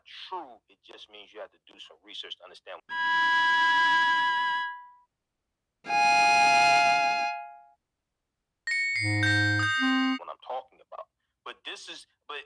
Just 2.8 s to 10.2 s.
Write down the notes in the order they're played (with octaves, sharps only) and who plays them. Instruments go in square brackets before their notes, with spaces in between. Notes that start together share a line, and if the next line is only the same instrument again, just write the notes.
[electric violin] B5 G#6
F5 G#5
[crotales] A#6 C#7
[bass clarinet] G#2 [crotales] C7
[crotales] G6 A#6
D#6 G6
[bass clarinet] C4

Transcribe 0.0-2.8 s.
true. It just means you have to do some research to understand